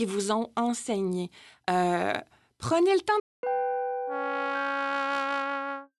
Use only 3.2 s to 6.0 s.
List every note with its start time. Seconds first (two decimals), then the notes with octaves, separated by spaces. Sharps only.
3.43 B4 G5
4.10 C#4
4.55 G6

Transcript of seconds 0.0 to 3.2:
vous ont enseigné. Euh, prenez le temps